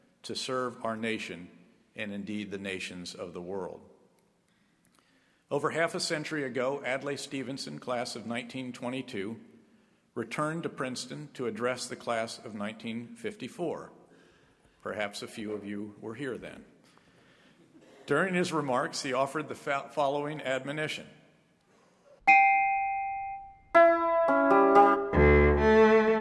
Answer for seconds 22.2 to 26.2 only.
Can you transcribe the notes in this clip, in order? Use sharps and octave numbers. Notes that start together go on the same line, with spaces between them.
G5 C7 D7 D#7
E4
C#4
G3
G3
D2
A3